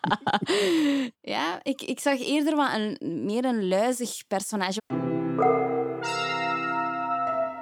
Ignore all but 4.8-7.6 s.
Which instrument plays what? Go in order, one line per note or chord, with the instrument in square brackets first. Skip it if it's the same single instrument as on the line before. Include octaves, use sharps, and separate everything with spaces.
[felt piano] C3 E3
[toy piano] A4 A#4 F#5
[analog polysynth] F5 A#5 E6
[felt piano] E5